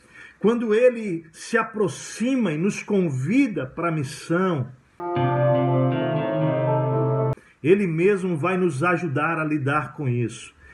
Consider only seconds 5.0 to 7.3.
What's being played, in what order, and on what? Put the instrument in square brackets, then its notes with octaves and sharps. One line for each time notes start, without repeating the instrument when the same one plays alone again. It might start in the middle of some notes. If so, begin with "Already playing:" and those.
Already playing: [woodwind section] F3
[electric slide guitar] C3 [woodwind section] D4
[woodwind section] F3
[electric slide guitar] C3
[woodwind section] F3
[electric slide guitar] D#3 [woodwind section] A3
[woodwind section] A2 [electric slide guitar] D#3
[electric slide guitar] C3 [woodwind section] D#4
[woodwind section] A4
A2
A3